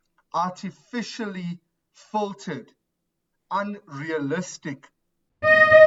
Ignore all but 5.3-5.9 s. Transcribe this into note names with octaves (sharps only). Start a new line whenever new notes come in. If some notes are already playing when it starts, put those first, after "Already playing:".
D#5